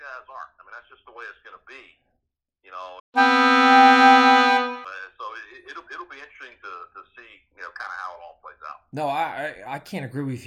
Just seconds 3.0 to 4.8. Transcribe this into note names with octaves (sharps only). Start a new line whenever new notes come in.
B3 C4 G5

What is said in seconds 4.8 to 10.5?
and so it, it'll it'll be interesting to, to see you know kind of how it all plays out. No, I, I can't agree with